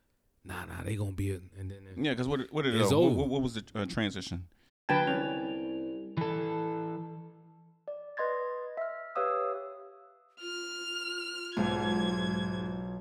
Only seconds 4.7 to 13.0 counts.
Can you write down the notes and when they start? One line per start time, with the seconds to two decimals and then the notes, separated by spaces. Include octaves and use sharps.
4.89 D3 D4 B4 G5 A5 G#6
5.07 C2 C#4 F7
6.17 E3 A4
7.88 D5
8.17 B4 D#5 C6 G#6 A6
8.77 E5 F6
9.15 G4 B4 C#5 F5 D#6 E6
10.41 F4 F6
11.57 B1 G#2 G#6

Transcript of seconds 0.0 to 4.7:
nah, nah, they gonna be it. And then it, yeah, because what what did it? It's uh, what, what, what was the uh, transition?